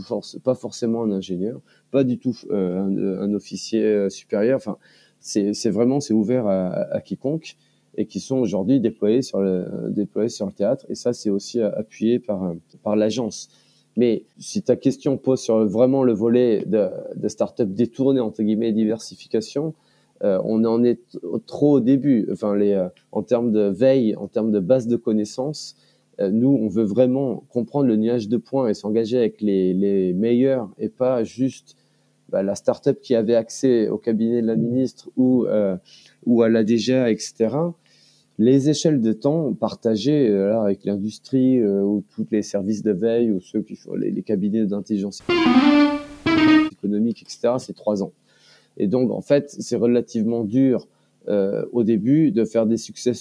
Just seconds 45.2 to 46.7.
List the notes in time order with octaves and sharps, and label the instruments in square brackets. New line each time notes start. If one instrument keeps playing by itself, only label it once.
[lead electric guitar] F4
E4
B3
C4
D4
E4
D#4
D#4